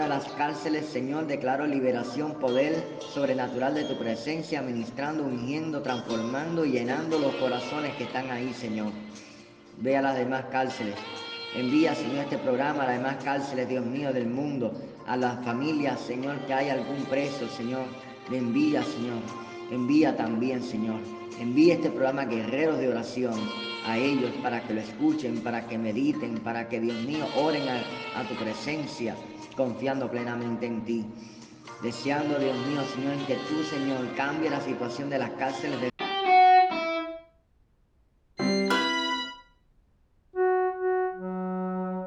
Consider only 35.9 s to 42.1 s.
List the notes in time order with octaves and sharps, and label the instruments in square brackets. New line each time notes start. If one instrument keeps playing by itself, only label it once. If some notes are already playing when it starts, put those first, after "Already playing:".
[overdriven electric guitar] G4
F#4
E4
[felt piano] G3 [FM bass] C4 [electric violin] C7
[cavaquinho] E4 B4 [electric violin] B5 [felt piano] F6
[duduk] F#4
F#4
F#3